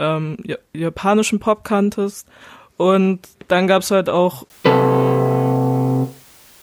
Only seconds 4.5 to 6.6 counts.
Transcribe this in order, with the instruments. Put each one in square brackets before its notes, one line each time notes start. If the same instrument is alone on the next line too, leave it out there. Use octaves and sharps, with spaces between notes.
[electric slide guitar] C3 A4 B4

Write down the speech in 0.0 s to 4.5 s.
ähm, japanischen Pop kanntest. Und dann gab's halt auch